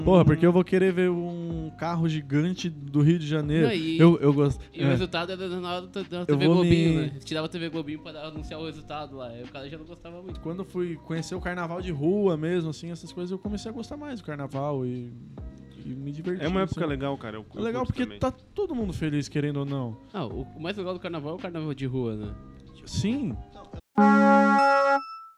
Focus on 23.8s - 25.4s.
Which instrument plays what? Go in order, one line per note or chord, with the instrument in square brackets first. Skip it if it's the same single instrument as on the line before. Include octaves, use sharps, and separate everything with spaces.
[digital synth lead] G#3 [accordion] C#4
[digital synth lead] E6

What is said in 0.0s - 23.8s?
Porra, porque eu vou querer ver um carro gigante do Rio de Janeiro. Não, e- eu, eu gosto. E o é. resultado era na hora da TV vou Globinho, me- né? Tirava a TV Globinho pra anunciar o resultado lá. O cara já não gostava muito. Quando eu fui conhecer o carnaval de rua mesmo, assim, essas coisas, eu comecei a gostar mais do carnaval e, me divertir. É uma época assim. legal, cara. Eu, É legal porque também. tá todo mundo feliz, querendo ou não. Ah, o, o mais legal do carnaval é o carnaval de rua, né? Sim, Não,